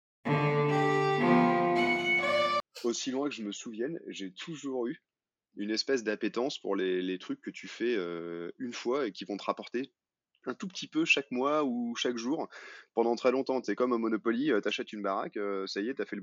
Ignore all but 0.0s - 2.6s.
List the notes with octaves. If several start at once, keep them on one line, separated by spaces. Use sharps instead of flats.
D3
G4
F3 B3
F#5
D5